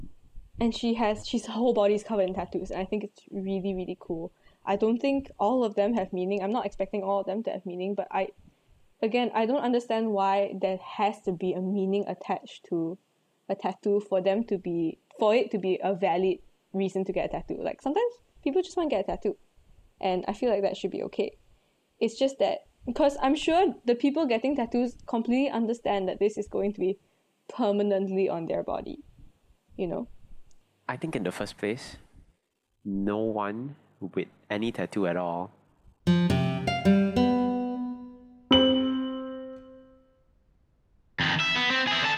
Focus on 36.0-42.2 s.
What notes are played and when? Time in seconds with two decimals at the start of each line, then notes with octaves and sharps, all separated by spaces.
36.07 F3
36.30 C3
36.67 F5
36.85 G3
37.16 B3
38.51 C4 F#7
41.20 F2 D#3
41.40 E5
41.56 B3
41.70 C4
41.87 E4 G#4
42.02 D3 A5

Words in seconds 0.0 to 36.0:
And she has she's her whole body is covered in tattoos and I think it's really, really cool. I don't think all of them have meaning. I'm not expecting all of them to have meaning, but I again, I don't understand why there has to be a meaning attached to a tattoo for them to be for it to be a valid reason to get a tattoo. Like sometimes people just want to get a tattoo. And I feel like that should be okay. It's just that because I'm sure the people getting tattoos completely understand that this is going to be permanently on their body. You know? I think in the first place, no one with any tattoo at all